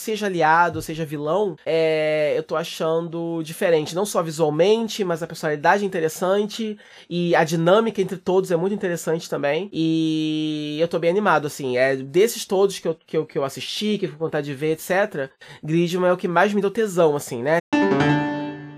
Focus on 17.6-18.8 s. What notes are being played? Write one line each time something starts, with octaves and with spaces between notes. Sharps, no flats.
D4
G3
C#3
D3
D4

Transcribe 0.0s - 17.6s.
seja aliado, seja vilão, é, eu tô achando diferente, não só visualmente, mas a personalidade é interessante e a dinâmica entre todos é muito interessante também, e eu tô bem animado, assim, é desses todos que eu, que eu, que eu assisti, que eu com vontade de ver, etc., Gridman é o que mais me deu tesão, assim, né?